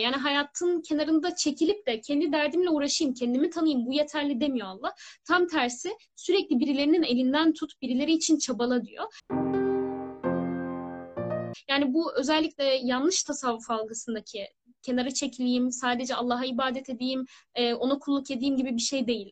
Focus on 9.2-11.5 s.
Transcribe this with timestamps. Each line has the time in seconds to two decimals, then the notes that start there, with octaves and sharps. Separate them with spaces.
9.30 F2 C3 D#3 G4
9.53 G4
10.23 F2 C3 F3 C5
11.17 A#2 F3 D5
11.30 D#5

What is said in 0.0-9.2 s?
Yani hayatın kenarında çekilip de kendi derdimle uğraşayım, kendimi tanıyayım bu yeterli demiyor Allah. Tam tersi sürekli birilerinin elinden tut, birileri için çabala diyor.